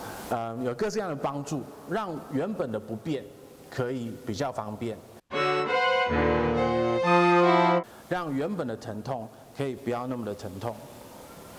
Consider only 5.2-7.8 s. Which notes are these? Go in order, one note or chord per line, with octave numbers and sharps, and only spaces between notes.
D3 F#4 C#5 E6
B4 C5 F#5
D#2 A#2 D3
C5 F#5
F3 A5 D#6
E4 F#4